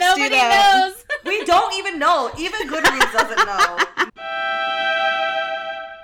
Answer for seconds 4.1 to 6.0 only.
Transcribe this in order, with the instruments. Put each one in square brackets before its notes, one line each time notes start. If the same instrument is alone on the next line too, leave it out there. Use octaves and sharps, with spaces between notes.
[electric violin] E5 G5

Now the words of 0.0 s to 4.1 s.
Nobody do that. knows. we don't even know. Even Goodreads doesn't know.